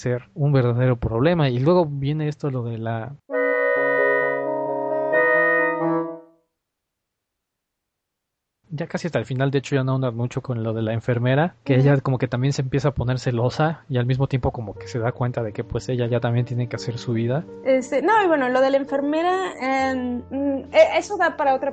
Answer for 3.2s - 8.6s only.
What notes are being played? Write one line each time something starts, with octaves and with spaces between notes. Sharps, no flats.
C#4 B4 D#5
C#4
C#3
C#3
C#3
D#4
C#3
D#4
E3 B4 D#5
E3
D#4
E3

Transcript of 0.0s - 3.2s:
ser un verdadero problema. Y luego viene esto, lo de la.